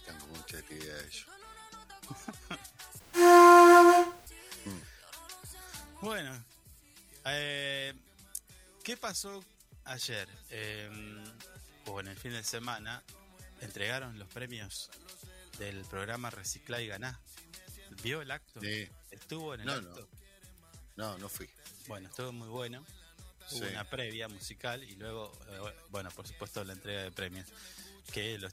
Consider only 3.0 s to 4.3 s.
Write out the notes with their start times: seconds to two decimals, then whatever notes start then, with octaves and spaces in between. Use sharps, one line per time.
3.15 F4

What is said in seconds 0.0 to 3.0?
están con mucha actividad ellos.